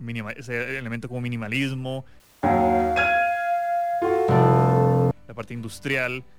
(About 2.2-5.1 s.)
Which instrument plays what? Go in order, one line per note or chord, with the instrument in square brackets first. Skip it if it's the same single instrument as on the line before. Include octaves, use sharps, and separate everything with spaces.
[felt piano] D#2 F#3 [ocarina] F5
[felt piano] F6 G#6 D#7
[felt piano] F4 F#4 [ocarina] A4
[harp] F1 D4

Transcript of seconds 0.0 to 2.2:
ese elemento como minimalismo,